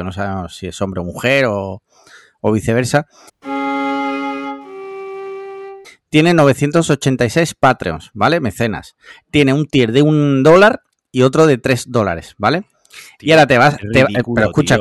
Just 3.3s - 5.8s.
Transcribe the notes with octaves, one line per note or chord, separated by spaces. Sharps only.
C#4 G#4
G4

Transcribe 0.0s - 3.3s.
no sabemos si es hombre o mujer o, o viceversa,